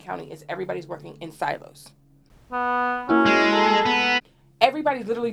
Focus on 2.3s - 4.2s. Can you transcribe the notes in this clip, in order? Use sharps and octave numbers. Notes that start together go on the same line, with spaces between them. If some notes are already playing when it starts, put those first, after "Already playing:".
B3
A#3 C#4 E4 F#4
G#3
A4 A5 A#5
B3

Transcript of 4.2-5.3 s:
Everybody's literally